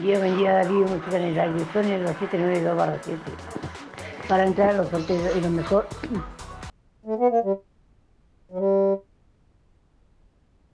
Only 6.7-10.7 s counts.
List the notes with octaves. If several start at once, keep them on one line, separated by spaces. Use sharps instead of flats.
A3
B3
A#3
G3
F#3
G3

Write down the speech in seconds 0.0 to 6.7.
Dios bendiga a música en el aire, son el 792-7. Para entrar a los sorteos y lo mejor